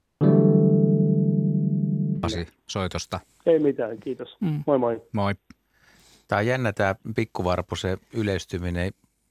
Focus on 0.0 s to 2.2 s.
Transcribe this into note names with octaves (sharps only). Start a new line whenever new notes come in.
D3 E3 F#3 G3 A3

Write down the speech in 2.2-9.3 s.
Pasi soitosta. Ei mitään, kiitos. Hmm. Moi moi. Moi. Tämä on jännä tämä pikkuvarpusen yleistyminen